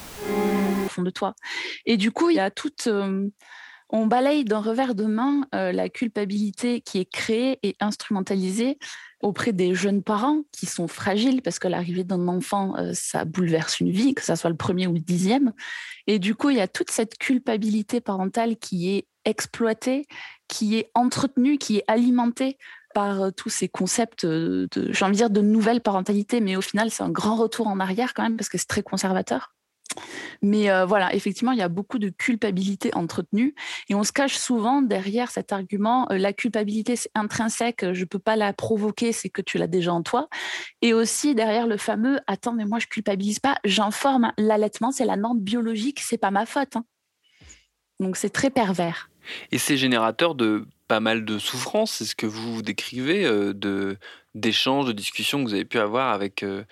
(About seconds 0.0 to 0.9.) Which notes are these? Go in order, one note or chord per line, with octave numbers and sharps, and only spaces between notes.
G3 G#3 C4 F4 G4 G#4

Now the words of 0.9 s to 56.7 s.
fond de toi. Et du coup, il y a toute on balaye d'un revers de main la culpabilité qui est créée et instrumentalisée auprès des jeunes parents qui sont fragiles parce que l'arrivée d'un enfant, euh, ça bouleverse une vie, que ça soit le premier ou le dixième. Et du coup, il y a toute cette culpabilité parentale qui est exploitée, qui est entretenue, qui est alimentée par euh, tous ces concepts de, j'ai envie de dire, de nouvelle parentalité, mais au final, c'est un grand retour en arrière quand même parce que c'est très conservateur. Mais euh, voilà, effectivement, il y a beaucoup de culpabilité entretenue et on se cache souvent derrière cet argument euh, la culpabilité c'est intrinsèque, je peux pas la provoquer, c'est que tu l'as déjà en toi. Et aussi derrière le fameux attends mais moi je culpabilise pas, j'informe l'allaitement, c'est la norme biologique, c'est pas ma faute. Hein. Donc c'est très pervers. Et c'est générateur de pas mal de souffrances, c'est ce que vous décrivez euh, d'échanges, de discussions que vous avez pu avoir avec